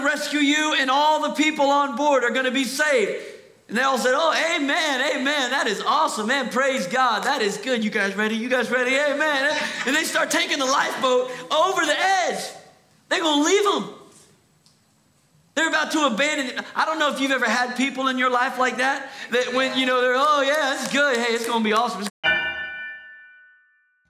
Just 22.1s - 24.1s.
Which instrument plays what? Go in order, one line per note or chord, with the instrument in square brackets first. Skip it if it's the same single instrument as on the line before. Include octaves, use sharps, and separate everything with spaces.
[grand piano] F#6 A6 D7 F7 F#7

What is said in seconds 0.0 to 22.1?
to rescue you, and all the people on board are going to be saved. And they all said, Oh, amen, amen. That is awesome, man. Praise God. That is good. You guys ready? You guys ready? Amen. And they start taking the lifeboat over the edge. They're going to leave them. They're about to abandon it. I don't know if you've ever had people in your life like that. That when, you know, they're, oh, yeah, it's good. Hey, it's going to be awesome. It's